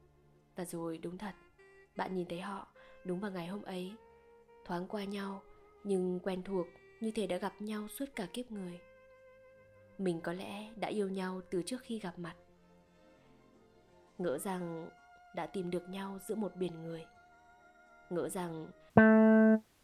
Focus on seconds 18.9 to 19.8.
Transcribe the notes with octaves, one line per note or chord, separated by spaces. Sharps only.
A3